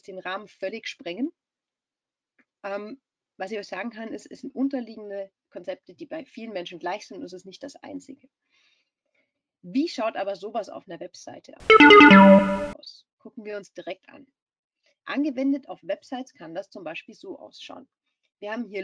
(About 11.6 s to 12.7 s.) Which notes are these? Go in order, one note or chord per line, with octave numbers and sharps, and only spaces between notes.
A4
D4
G#4
D4
G3